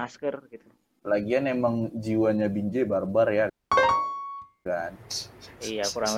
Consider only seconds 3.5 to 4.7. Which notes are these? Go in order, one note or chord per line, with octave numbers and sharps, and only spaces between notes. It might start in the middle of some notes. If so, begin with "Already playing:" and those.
C#6
C5
A#5
C#6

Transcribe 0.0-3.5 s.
masker gitu. Lagian emang jiwanya Binjai barbar ya